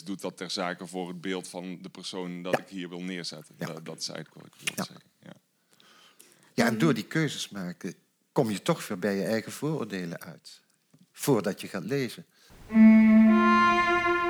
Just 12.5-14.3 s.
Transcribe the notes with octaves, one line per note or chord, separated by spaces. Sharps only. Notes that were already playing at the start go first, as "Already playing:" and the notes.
A3
F4